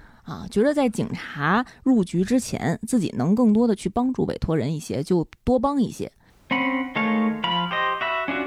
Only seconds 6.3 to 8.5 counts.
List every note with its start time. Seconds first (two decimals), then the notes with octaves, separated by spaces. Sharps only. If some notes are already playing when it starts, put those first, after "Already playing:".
6.51 C4 C#4 F#5 B5
6.96 D#3 G#3 A3 C#5 F5
7.44 F3 F5 B5
7.71 G4 C5 D#5
8.01 F#4 E5 B5
8.28 C#4 D4 F4 F#4